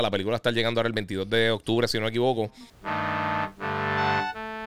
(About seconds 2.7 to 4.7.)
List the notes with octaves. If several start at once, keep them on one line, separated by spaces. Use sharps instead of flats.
G2 D#3 A3
G2 D3 A3
F#5 A5
A3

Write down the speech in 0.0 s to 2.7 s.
La película está llegando ahora el 22 de octubre, si no me equivoco.